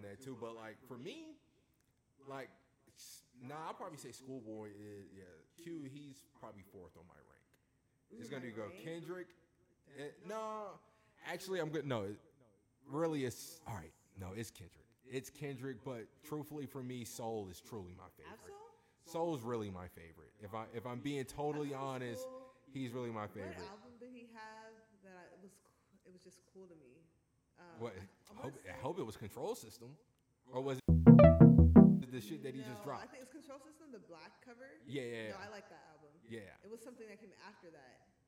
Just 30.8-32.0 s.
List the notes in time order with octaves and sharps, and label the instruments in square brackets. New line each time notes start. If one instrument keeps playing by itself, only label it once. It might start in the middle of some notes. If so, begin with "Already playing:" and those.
[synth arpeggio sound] E2
C3 E3 A#3
D5
E2 E5
C3 E3 A#3
E2
E3 G3 A#3